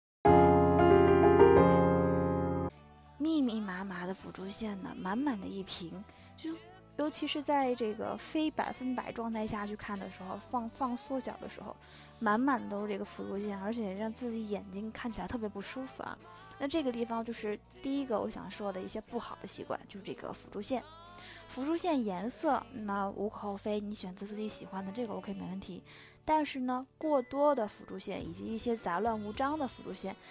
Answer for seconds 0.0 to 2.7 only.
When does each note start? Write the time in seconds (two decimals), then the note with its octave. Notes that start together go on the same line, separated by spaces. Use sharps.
0.25 F2 C#3 F3 F4 G#4
0.79 F4
0.90 G4
1.07 G4
1.23 F4 G#4
1.39 G4 A#4
1.56 F2 C#3 F3 G#4 C5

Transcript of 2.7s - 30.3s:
密密麻麻的辅助线呢，满满的一屏，就。尤其是在这个非百分百状态下去看的时候，放放缩小的时候，满满的都是这个辅助线，而且让自己眼睛看起来特别不舒服啊。那这个地方就是第一个我想说的一些不好的习惯，就是这个辅助线。辅助线颜色那无可厚非，你选择自己喜欢的这个 OK 没问题。但是呢，过多的辅助线以及一些杂乱无章的辅助线，